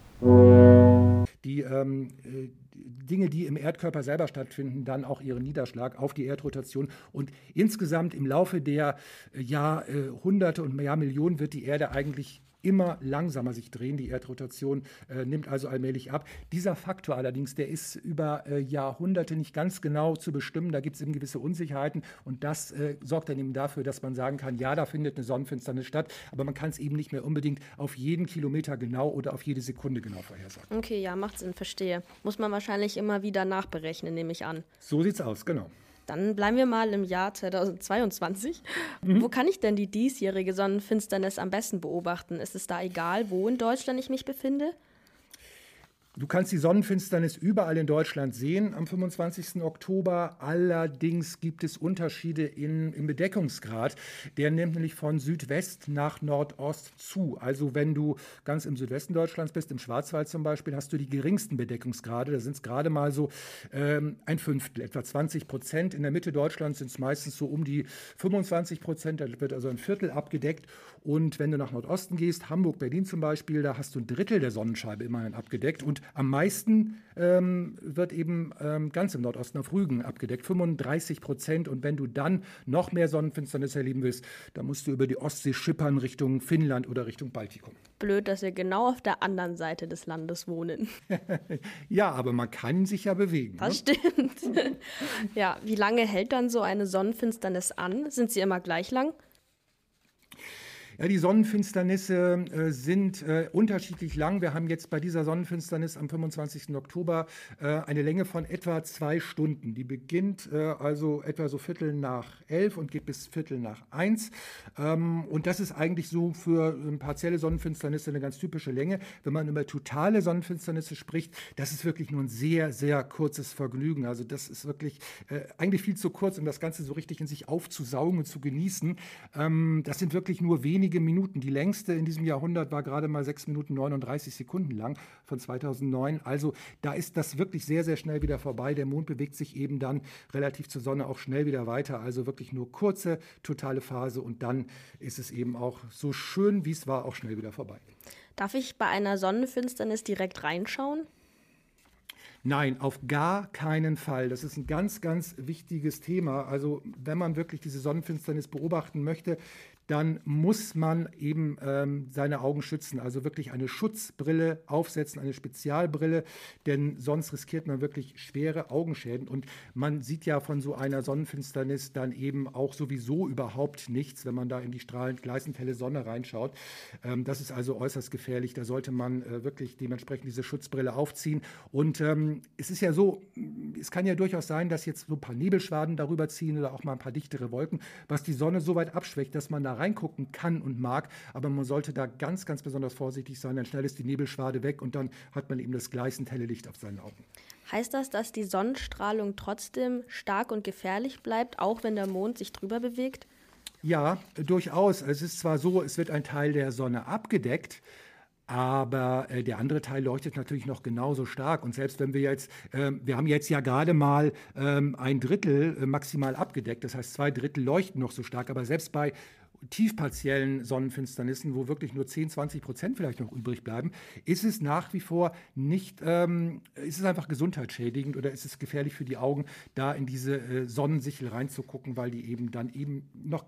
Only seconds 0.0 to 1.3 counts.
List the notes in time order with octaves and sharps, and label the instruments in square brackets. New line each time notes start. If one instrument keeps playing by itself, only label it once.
[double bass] G2 [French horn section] B2